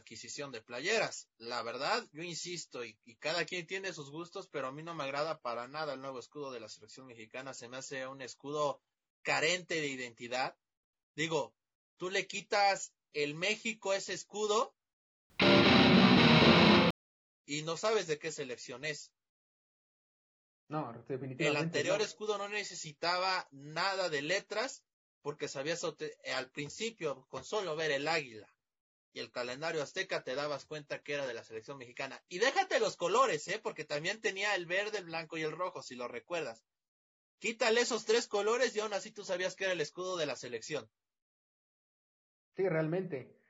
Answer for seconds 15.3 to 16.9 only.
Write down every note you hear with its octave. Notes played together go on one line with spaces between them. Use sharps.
G3 C#4 F4 G#4 A#4 D5
F#3 G3 A3 A#3 C4 F#4
F#3 B3
D#3 E3 A#3 D#4 A#4 B4
A3 A#3 F4 G#4 C#5
F3 G#3 C4 F4 B4 C5